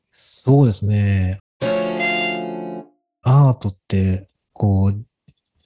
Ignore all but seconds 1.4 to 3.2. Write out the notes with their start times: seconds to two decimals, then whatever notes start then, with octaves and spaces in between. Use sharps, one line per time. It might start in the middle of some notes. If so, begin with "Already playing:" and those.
1.61 D3 F3 A3 C#4 F#4 C#5
1.98 F5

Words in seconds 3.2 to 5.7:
アートって、こう、